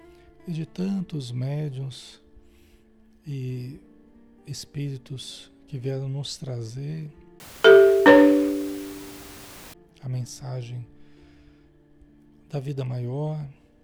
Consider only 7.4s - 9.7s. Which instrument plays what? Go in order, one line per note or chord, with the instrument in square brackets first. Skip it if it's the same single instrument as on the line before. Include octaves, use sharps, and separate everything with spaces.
[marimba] G4 E5 [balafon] A4
[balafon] D4 B4 C#5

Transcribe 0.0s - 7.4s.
e de tantos médiuns e espíritos que vieram nos trazer